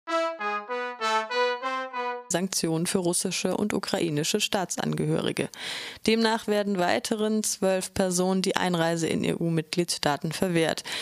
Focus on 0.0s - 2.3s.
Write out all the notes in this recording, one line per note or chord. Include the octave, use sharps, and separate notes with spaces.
E4
G#3 G#4
B3 B4
A3 A4
B3 B4
C4 C5
B3 B4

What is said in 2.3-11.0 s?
Sanktionen für russische und ukrainische Staatsangehörige. Demnach werden weiteren zwölf Personen die Einreise in EU-Mitgliedstaaten verwehrt.